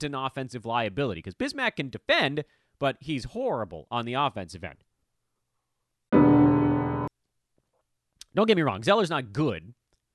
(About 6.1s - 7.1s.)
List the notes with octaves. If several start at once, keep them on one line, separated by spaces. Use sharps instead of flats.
E1 D#2 D3 G3 B3